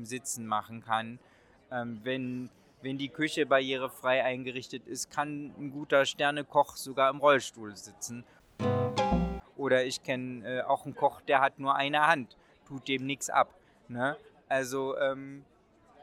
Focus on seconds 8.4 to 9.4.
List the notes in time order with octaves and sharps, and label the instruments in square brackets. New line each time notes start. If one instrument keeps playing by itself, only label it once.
[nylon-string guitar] G#2 C3 B3
[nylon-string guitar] G3 G4 [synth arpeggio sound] C5 G#5 C6
[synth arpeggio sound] B1 F3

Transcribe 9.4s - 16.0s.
Oder ich kenne äh, auch einen Koch, der hat nur eine Hand, tut dem nichts ab. Ne? Also, ähm,